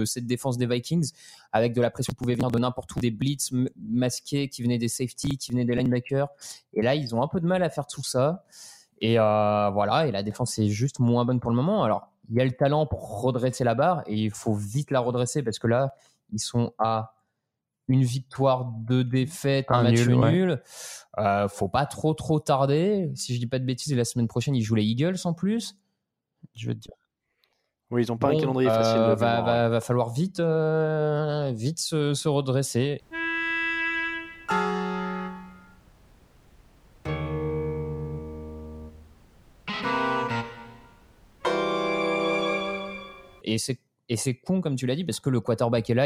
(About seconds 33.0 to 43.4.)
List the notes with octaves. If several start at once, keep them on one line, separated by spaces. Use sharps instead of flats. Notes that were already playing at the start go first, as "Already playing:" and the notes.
E4
F#3 G#4 A5 E6 F6
D#2 D3 C#5
G#3 E5
C3 A#3 B4
A#2 A#4
E3 G3 F4 F#4 C5 C#5 D6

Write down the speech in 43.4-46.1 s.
Et c'est et c'est con comme tu l'as dit parce que le quarterback est là,